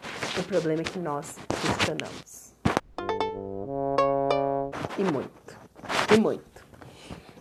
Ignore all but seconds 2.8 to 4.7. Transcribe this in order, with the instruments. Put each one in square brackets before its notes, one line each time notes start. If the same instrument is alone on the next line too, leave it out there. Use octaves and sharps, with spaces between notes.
[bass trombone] G2 [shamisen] F4
[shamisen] A4
A4
[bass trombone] G2
C#3
[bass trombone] C#3 [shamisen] C#5
[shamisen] D5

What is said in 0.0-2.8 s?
O problema é que nós questionamos.